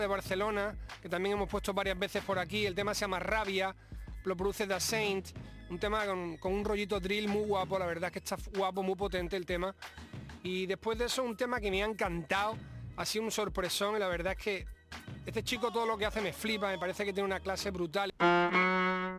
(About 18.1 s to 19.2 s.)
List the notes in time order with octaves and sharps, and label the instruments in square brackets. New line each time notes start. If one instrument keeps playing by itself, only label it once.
[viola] F3
F#3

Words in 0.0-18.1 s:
de Barcelona, que también hemos puesto varias veces por aquí. El tema se llama Rabia, lo produce The Saint, un tema con, con un rollito drill muy guapo, la verdad es que está guapo, muy potente el tema. Y después de eso un tema que me ha encantado, ha sido un sorpresón y la verdad es que este chico todo lo que hace me flipa, me parece que tiene una clase brutal